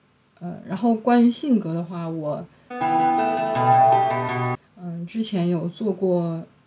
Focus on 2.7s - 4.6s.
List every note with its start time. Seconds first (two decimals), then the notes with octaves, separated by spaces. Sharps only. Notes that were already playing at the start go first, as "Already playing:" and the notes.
Already playing: B3
2.81 E3 G5
3.00 B3
3.18 A3
3.37 A3
3.55 B2 G5
3.67 G5
3.74 B2
3.79 E5
3.92 G4 A5
4.10 B2
4.29 B2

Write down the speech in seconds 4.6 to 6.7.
嗯之前有做过